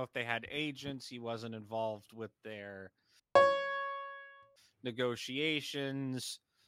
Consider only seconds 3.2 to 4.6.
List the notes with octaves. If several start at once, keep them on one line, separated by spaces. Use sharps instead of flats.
C#5